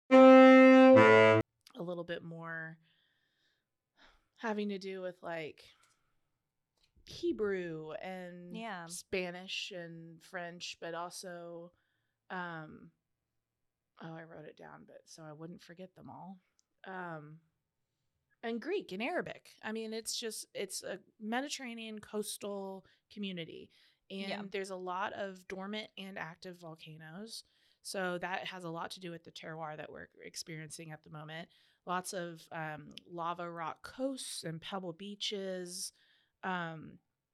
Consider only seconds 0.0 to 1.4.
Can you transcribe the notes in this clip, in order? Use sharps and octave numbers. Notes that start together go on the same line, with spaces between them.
C4
A2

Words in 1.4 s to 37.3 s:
a little bit more having to do with like Hebrew and Yeah. Spanish and French, but also, um, oh, I wrote it down, but so I wouldn't forget them all. Um, and Greek and Arabic. I mean, it's just it's a Mediterranean coastal community, and Yeah. there's a lot of dormant and active volcanoes. So that has a lot to do with the terroir that we're experiencing at the moment. Lots of um, lava rock coasts and pebble beaches. Um,